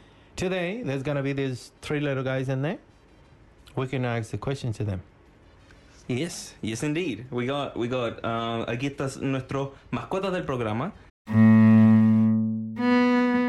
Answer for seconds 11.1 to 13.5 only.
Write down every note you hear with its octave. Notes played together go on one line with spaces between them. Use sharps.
A2
B3